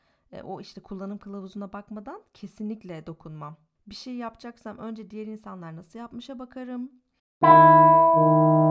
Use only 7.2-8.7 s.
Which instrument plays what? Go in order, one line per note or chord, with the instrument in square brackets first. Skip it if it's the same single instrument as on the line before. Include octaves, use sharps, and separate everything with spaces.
[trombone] D#3 [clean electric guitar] E4
[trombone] D#3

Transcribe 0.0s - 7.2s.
e, o işte kullanım kılavuzuna bakmadan kesinlikle dokunmam. Bir şey yapacaksam önce diğer insanlar nasıl yapmışa bakarım